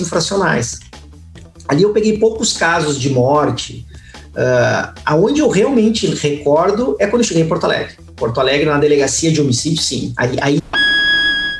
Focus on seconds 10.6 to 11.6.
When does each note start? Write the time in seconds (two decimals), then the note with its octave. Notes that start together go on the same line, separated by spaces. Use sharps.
10.74 G#6